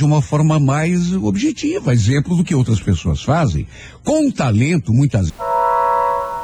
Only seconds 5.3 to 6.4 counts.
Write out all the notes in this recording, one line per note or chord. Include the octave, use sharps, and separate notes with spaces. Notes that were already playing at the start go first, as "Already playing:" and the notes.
B4 C#5 E5 A#5